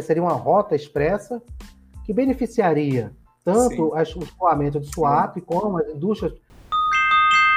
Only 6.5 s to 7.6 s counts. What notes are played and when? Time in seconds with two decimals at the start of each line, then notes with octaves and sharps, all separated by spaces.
6.72 D#6
6.92 G6 C7 E7 G7
7.11 D#6
7.31 G6 C7 E7 G7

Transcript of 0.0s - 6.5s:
Seria uma rota expressa que beneficiaria tanto as, o escoamento de swap Sim. como as indústrias